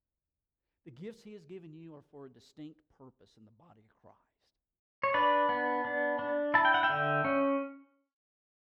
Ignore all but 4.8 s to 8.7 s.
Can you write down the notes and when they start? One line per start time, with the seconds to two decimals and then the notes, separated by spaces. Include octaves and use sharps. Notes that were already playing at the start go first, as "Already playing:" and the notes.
5.03 C#5
5.14 D4 B4 D5
5.49 B3
5.85 D4
6.19 D4
6.54 E4 A5
6.65 G5
6.74 F#5
6.83 E5 G5
6.90 D3
7.25 C#4